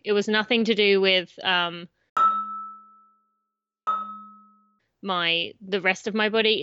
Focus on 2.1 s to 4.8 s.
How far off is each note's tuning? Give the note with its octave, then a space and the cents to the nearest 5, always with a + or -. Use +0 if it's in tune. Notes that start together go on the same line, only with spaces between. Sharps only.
E6 -10
E6 -40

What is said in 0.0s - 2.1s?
It was nothing to do with um,